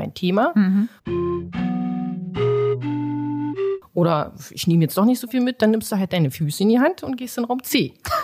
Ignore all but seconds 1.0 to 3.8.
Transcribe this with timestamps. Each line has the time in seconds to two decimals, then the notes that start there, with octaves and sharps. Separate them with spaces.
1.07 F2 C#3 F4
1.54 E3 F#3 B3
2.36 B2 G#4
2.82 D4
3.55 G4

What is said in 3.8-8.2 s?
oder ich nehme jetzt doch nicht so viel mit, dann nimmst du halt deine Füße in die Hand und gehst in Raum C.